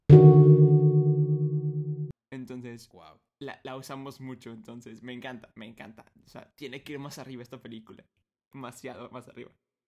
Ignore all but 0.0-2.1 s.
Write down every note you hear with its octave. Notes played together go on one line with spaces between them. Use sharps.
D3 D#3 F#4